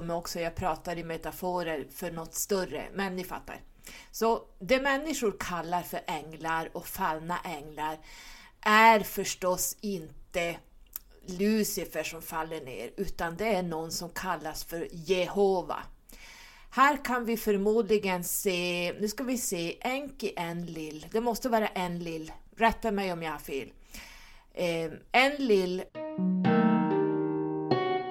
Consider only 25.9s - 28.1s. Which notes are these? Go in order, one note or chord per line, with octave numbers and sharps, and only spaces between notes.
D#4
F#3
D#3 A3 A#3
D4 G4
C#4 F#4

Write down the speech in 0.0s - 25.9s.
med också, jag pratar i metaforer för något större, men ni fattar. Så det människor kallar för änglar och fallna änglar är förstås inte Lucifer som faller ner, utan det är någon som kallas för Jehova. Här kan vi förmodligen se, nu ska vi se, Enki Enlil, det måste vara Enlil, rätta mig om jag har fel. Eh, Enlil